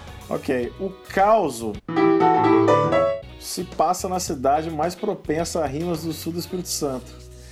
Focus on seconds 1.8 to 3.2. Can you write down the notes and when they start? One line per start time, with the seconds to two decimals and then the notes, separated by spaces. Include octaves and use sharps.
1.88 E3
1.96 E4 G4
2.04 E3
2.20 E3 F#4 A4
2.34 A2 A4
2.44 E4 G4
2.53 A2
2.67 D3 B4 D5
2.84 E2
2.92 C#5 E5